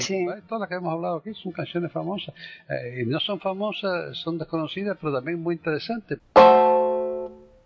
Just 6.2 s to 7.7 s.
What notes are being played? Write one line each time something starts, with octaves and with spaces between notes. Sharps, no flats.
A3 F#4 C5 A5